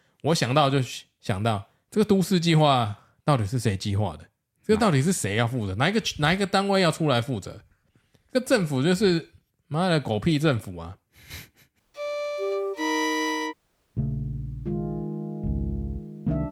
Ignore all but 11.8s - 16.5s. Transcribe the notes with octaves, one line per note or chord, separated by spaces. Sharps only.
D5
G4
D#4 A#4 B5
A#1 C#3 A3
D#3 G#3 F4
G#1 C#2
C2 D#3 G3 A#3 D4 E5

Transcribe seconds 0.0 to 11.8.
我想到就想到这个都市计划到底是谁计划的？这个到底是谁要负责？哪一个哪一个单位要出来负责？这个政府就是妈的狗屁政府啊！